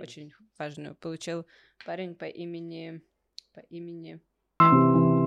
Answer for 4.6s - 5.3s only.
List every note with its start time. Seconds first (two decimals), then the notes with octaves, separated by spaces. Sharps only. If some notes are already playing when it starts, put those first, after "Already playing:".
Already playing: E3 C6 E6
4.72 C3
4.95 E3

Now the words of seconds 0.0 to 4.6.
очень важную получил парень по имени... По имени...